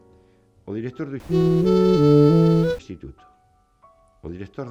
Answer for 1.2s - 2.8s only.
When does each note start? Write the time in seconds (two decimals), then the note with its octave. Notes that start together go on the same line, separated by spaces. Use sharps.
1.30 E3 F#4
1.63 F#3 A4
1.97 D3
2.30 E3
2.64 B4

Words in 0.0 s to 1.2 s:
o director do